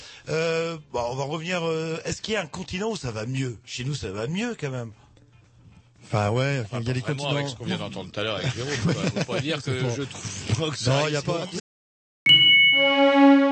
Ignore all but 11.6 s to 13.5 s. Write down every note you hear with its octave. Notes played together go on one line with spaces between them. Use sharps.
C#7 F#7
C#4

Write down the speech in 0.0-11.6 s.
Euh, bon, on va revenir. euh, Est-ce qu'il y a un continent où ça va mieux? Chez nous, ça va mieux quand même. Enfin ouais, Enfin, il y a vraiment continents. avec ce qu'on vient d'entendre tout à l'heure avec Jérôme. quoi. Faut pas dire que je trouve pas que ça Non, il y a pas- tous